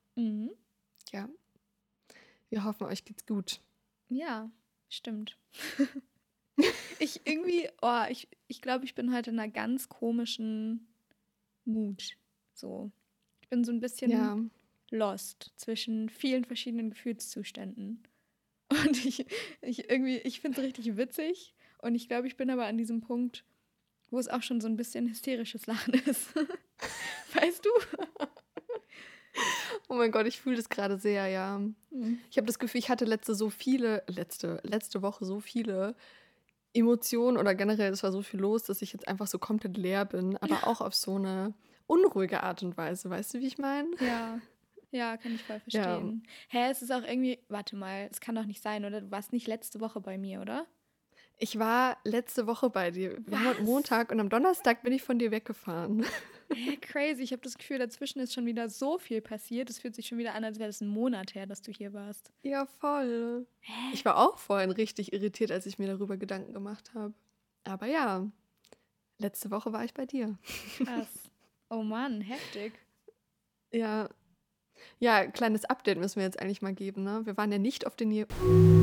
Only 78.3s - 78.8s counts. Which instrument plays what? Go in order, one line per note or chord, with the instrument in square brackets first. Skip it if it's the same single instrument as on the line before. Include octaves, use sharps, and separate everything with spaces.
[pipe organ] G#2 E3 F#4